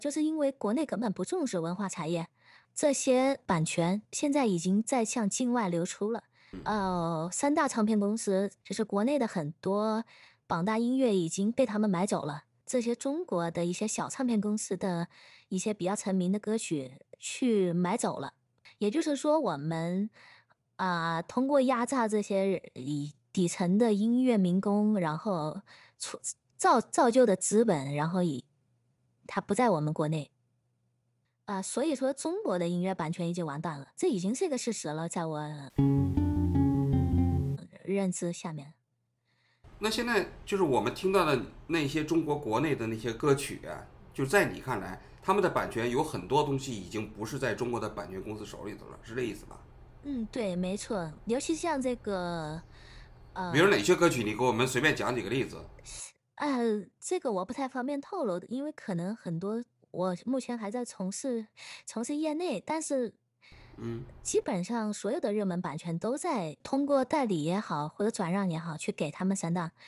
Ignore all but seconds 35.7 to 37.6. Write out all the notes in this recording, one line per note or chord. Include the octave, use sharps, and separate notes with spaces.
C#3 C#4
F#2
F2 D4
F2
C#3 C#4
C#3
F2 C4
F2
C4
C#3